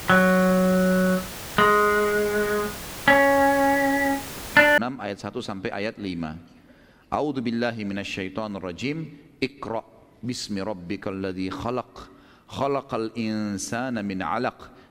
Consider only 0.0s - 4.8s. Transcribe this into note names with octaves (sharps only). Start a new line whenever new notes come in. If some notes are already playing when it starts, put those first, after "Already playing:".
F#3
G#3
C#4
D4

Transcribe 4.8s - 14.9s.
ayat 1 sampai ayat 5. A'udzu billahi minasyaitonir rajim. Iqra bismi rabbikal ladzi khalaq. Khalaqal insana min 'alaq.